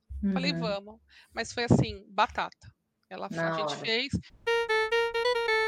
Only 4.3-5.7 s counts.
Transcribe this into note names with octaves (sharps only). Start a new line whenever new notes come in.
A#4
A4
A#4
A#4
B4
A#4
A4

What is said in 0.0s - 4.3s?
Uhum. Falei, vamos. Mas foi assim, batata. Ela, a gente fez